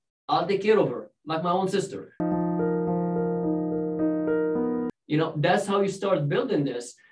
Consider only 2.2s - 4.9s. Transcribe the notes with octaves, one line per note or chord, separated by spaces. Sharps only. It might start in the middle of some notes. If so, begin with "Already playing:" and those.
Already playing: F3 D#4
F3
A#4
F3
A#4
D#4
A#4
D#4
A#4
B3